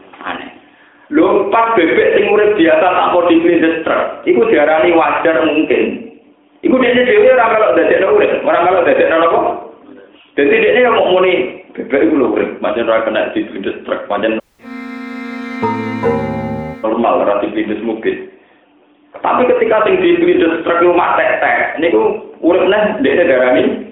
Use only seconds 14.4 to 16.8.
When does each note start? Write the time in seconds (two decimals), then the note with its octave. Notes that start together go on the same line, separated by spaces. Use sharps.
14.62 A#3 C4
15.62 A2 A4 A#5 D#6
16.03 D#2 A#4 C5 B5